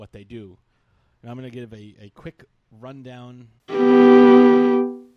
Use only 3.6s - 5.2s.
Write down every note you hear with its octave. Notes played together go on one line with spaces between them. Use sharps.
B3 G4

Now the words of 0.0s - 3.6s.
what they do. And I'm going to give a, a quick rundown